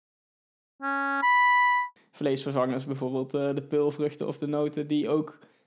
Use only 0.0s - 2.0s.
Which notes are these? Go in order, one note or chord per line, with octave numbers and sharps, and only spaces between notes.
C#4
B5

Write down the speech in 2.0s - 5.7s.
vleesvervangers, bijvoorbeeld de peulvruchten of de noten, die ook